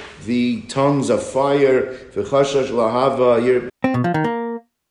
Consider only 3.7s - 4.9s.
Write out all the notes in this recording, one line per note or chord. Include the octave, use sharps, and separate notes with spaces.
C4
B2
F3
D#3
A#3